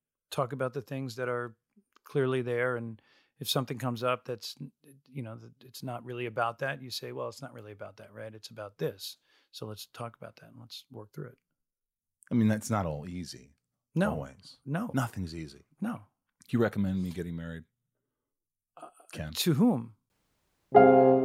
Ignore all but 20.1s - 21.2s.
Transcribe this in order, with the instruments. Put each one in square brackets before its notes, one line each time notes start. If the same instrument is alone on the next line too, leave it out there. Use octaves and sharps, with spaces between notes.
[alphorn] C3 [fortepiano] G#4 F5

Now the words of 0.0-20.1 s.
talk about the things that are clearly there and if something comes up that's you know it's not really about that you say well it's not really about that right it's about this so let's talk about that and let's work through it I mean, that's not all easy. No Always. no Nothing's easy. no Do you recommend me getting married? Uh, Ken? to whom